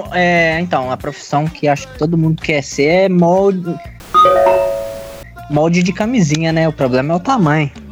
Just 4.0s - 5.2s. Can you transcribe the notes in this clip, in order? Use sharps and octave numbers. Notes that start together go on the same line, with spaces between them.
D#6
C#5
E5
A#5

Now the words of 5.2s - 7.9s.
molde de camisinha, né? O problema é o tamanho.